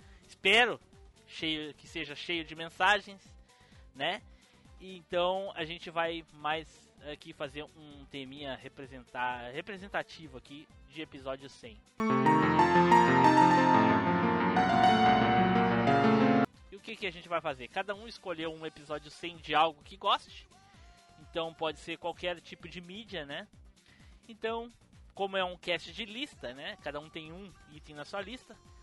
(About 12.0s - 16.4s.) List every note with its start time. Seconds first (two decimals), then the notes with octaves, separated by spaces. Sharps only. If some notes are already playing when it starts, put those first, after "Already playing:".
Already playing: A3 C#6
12.10 C3
12.25 D#3 A#5
12.42 F2
12.59 F4 A5
12.75 F3
12.91 A#3 A#5
13.08 C3
13.24 D#4 A5
13.37 F3 A#5
13.51 A5
13.57 C4
13.74 A2
13.90 F#2
14.07 F3
14.23 A#3
14.40 F#2
14.56 C2 F#5
14.69 A#2 F5
14.84 F#5
14.89 A3
15.06 C2
15.21 A#2
15.38 F#3
15.55 A#3
15.71 A#2
15.87 C#3 F5
16.04 A3
16.20 C4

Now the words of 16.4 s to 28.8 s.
E o que, que a gente vai fazer? Cada um escolheu um episódio 100 de algo que goste. Então pode ser qualquer tipo de mídia, né? Então, como é um cast de lista, né? Cada um tem um item na sua lista.